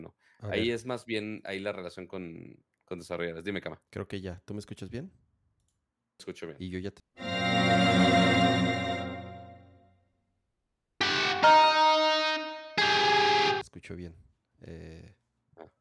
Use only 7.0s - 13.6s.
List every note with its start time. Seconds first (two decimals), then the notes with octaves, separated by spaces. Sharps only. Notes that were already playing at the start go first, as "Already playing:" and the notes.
7.20 F#2 A#2 F#3 C4 F5 A#6
11.01 G4 F#5
11.43 D#4 D#5 A#5 F6
12.79 G4 G#4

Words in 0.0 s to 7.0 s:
no. Ahí es más bien ahí la relación con, con desarrolladores. Dime, Cama, creo que ya. ¿Tú me escuchas bien? escucho bien. Y yo ya te